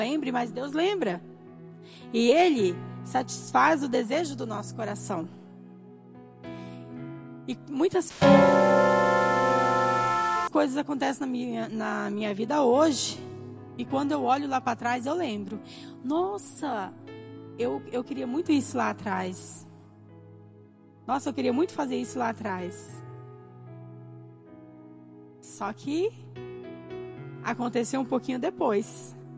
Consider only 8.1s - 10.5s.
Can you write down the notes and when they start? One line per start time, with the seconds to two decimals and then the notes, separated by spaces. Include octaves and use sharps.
8.22 B2 G3 C4 C#4 F4 A4 F5